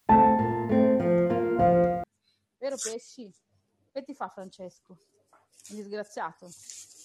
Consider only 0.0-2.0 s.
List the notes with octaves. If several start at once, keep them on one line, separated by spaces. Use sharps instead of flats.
A3 C4 A5
A#2
A3 C4
F3
A#3 F4
F3 F5